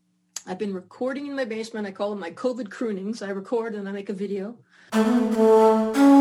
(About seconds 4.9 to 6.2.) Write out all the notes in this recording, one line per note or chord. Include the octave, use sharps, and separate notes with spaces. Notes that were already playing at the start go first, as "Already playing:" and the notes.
A3
B3
A3
B3
A3
C#4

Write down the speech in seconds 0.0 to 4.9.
I've been recording in my basement. I call them my COVID croonings. I record and I make a video,